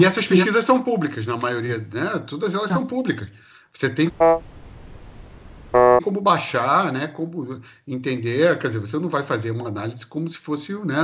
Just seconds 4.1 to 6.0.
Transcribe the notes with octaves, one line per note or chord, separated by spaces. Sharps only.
E3
B2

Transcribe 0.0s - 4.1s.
E essas pesquisas são públicas, na maioria, né? Todas elas são públicas. Você tem